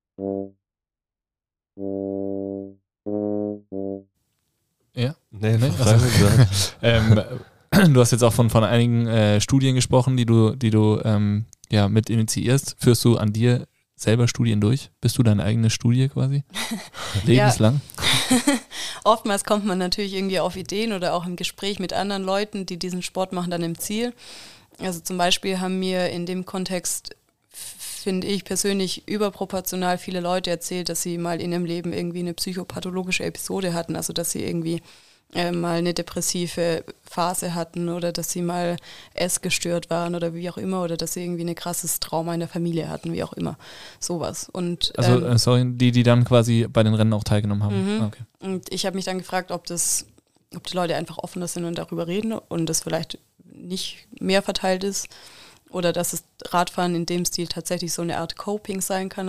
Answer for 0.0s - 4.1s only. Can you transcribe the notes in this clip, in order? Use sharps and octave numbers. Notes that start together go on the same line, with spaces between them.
G2
G2
G#2
G2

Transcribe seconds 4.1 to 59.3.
ja? Nee, nee also, ähm, du hast jetzt auch von, von einigen äh, Studien gesprochen, die du, die du ähm, ja, mit initiierst. Führst du an dir selber Studien durch? Bist du deine eigene Studie quasi? Lebenslang? Oftmals kommt man natürlich irgendwie auf Ideen oder auch im Gespräch mit anderen Leuten, die diesen Sport machen, dann im Ziel. Also zum Beispiel haben mir in dem Kontext, finde ich persönlich, überproportional viele Leute erzählt, dass sie mal in ihrem Leben irgendwie eine psychopathologische Episode hatten, also dass sie irgendwie äh, mal eine depressive Phase hatten oder dass sie mal essgestört waren oder wie auch immer oder dass sie irgendwie ein krasses Trauma in der Familie hatten, wie auch immer. Sowas. Und, also, ähm, äh, sorry, die, die dann quasi bei den Rennen auch teilgenommen haben. Mhm. Okay. Und ich habe mich dann gefragt, ob das, ob die Leute einfach offener sind und darüber reden und das vielleicht nicht mehr verteilt ist oder dass das Radfahren in dem Stil tatsächlich so eine Art Coping sein kann.